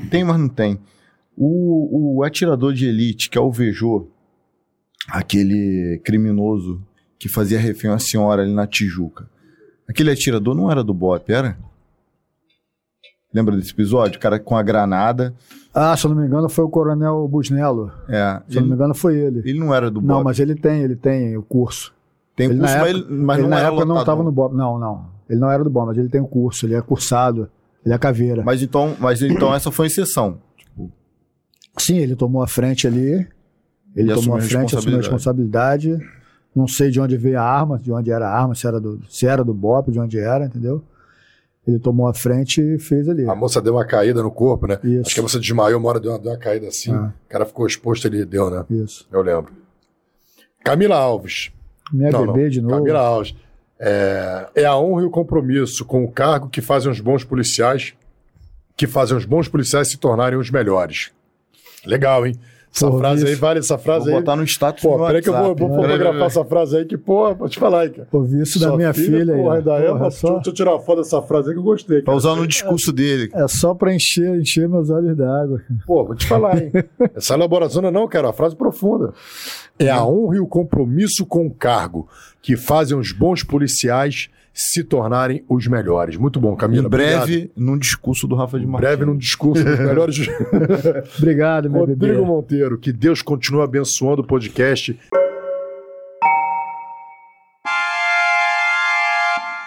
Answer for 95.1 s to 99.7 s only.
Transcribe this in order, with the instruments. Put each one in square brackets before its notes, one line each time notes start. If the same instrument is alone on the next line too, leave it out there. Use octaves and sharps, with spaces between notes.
[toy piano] G4 C#5
G5 A#5
[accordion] F5 G#5 A5 C6 D6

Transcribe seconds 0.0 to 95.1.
tem, mas não tem. O, o atirador de elite, que alvejou aquele criminoso que fazia refém a senhora ali na Tijuca. Aquele atirador não era do BOP, era? Lembra desse episódio? O cara com a granada. Ah, se eu não me engano, foi o Coronel Busnello. É, Se eu não me engano, foi ele. ele não era do BOP. Não, mas ele tem, ele tem o curso. tem ele curso, na mas, época- ele, mas ele não na era época não lotadão. estava no BOP. Não, não. Ele não era do BOP, mas ele tem o curso, ele é cursado, ele é caveira. Mas então, mas então essa foi exceção. Sim, ele tomou a frente ali. Ele tomou assumiu a a frente, assumiu a responsabilidade. Não sei de onde veio a arma, de onde era a arma, se era do, se era do BOP, de onde era, entendeu? Ele tomou a frente e fez ali. A moça deu uma caída no corpo, né? Isso. Acho que a moça desmaiou, uma hora deu uma, deu uma caída assim. Ah. O cara ficou exposto, ele deu, né? Isso. Eu lembro. Camila Alves. Minha Não, bebê não. de novo. Camila Alves. É, é a honra e o compromisso com o cargo que fazem os bons policiais, que fazem os bons policiais se tornarem os melhores. Legal, hein? Essa Pô, frase aí vale essa frase Vou aí. botar no status Pô, peraí que eu vou, vou fotografar essa frase aí que, pô, vou te falar aí, cara. Ouvi isso da Sua minha filha, aí. porra, ainda é, Porra, só, deixa, eu tirar uma foto dessa frase aí que eu gostei. Pra Cara. usar no discurso dele. é só pra encher, encher meus olhos d'água. Pô, vou te falar, hein? Essa elaboração não é não, cara, é uma frase profunda. É a honra e o compromisso com o cargo que fazem os bons policiais se tornarem os melhores. Muito bom, Camila. Em breve, num discurso do Rafa de Em Martins. breve, num discurso dos melhores. Obrigado, meu Rodrigo bebê. Monteiro, que Deus continue abençoando o podcast